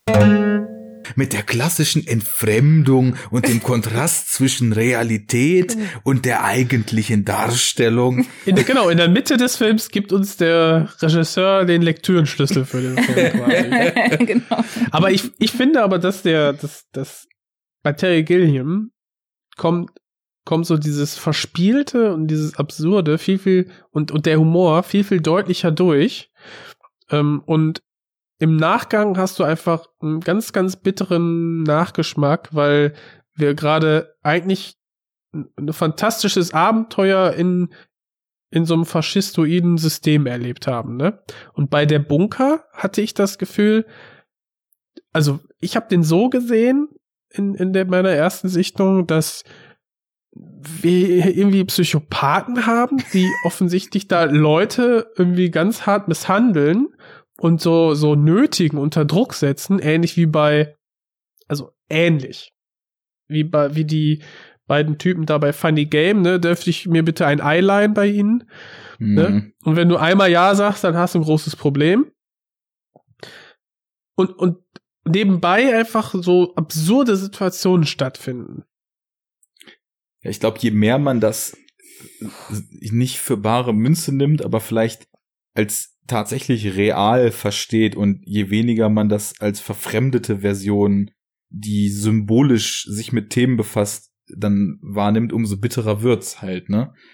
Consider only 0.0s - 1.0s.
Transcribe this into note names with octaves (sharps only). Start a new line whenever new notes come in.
A3
G#2
G#3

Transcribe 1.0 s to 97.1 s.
mit der klassischen Entfremdung und dem Kontrast zwischen Realität und der eigentlichen Darstellung. in der, genau, in der Mitte des Films gibt uns der Regisseur den Lektürenschlüssel für den Film quasi. genau. Aber ich, ich finde aber, dass der, dass, dass bei Terry Gilliam kommt, kommt so dieses Verspielte und dieses Absurde viel, viel, und, und der Humor viel, viel deutlicher durch. Ähm, und im Nachgang hast du einfach einen ganz, ganz bitteren Nachgeschmack, weil wir gerade eigentlich ein fantastisches Abenteuer in, in so einem faschistoiden System erlebt haben, ne? Und bei der Bunker hatte ich das Gefühl, also ich habe den so gesehen in, in der, meiner ersten Sichtung, dass wir irgendwie Psychopathen haben, die offensichtlich da Leute irgendwie ganz hart misshandeln und so, so nötigen, unter Druck setzen, ähnlich wie bei, also ähnlich, wie bei, wie die beiden Typen da bei Funny Game, ne, dürfte ich mir bitte ein Eyeline bei ihnen, Ne? Mhm. und wenn du einmal Ja sagst, dann hast du ein großes Problem. Und, und nebenbei einfach so absurde Situationen stattfinden. Ja, ich glaube, je mehr man das nicht für bare Münze nimmt, aber vielleicht als tatsächlich real versteht und je weniger man das als verfremdete Version, die symbolisch sich mit Themen befasst, dann wahrnimmt, umso bitterer wird's halt, ne?